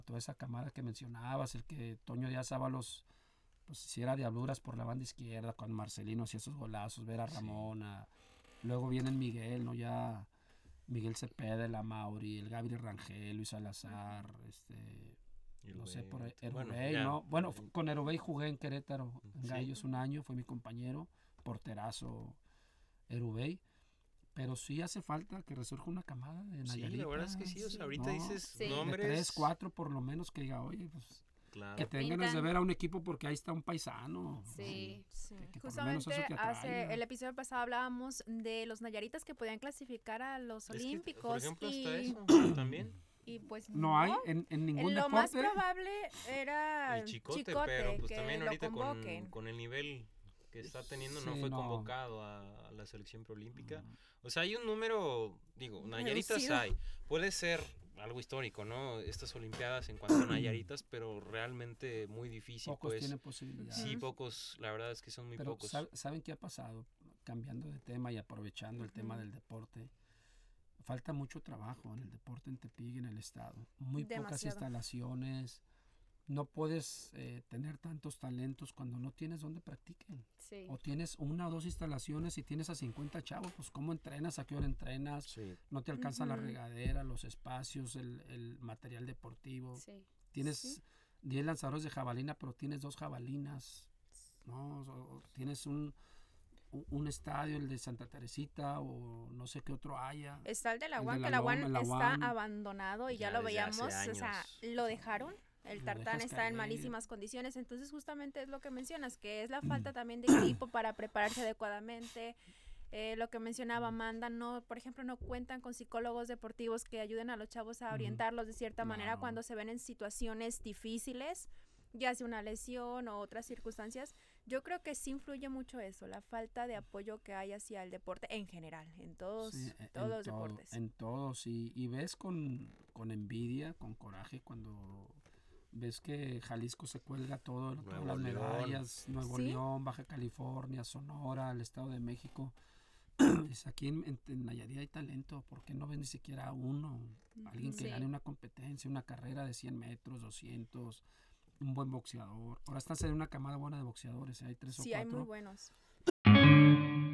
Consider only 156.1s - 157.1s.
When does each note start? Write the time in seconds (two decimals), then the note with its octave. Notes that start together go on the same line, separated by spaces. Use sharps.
156.26 G#2
156.35 C#4
156.43 D3